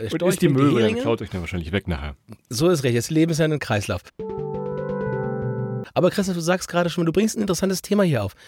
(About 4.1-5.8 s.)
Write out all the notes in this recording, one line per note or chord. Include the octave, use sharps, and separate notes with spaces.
G3 A4
G4
D3 A4
G3 B4
B4
D3
C5
G3 B4
A4
C3
G4
A3
B2
G3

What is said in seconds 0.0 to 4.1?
Der und Storch ist die Möwe, dann Heringe. klaut euch dann wahrscheinlich weg nachher. So ist recht. Das Leben ist ja ein Kreislauf.